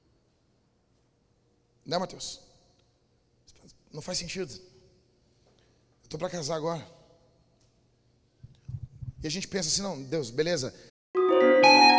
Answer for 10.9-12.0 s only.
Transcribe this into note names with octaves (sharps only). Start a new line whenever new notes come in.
F#4 D#6
E4 C5 C#5
B3 D4 B6
G#5 A5
F#5 A#5 A#6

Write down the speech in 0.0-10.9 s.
Né, Mateus? Não faz sentido. Eu estou para casar agora. E a gente pensa assim, não, Deus, beleza,